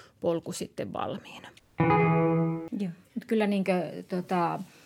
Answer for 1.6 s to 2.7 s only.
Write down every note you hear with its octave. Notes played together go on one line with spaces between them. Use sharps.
E3
G#4
E3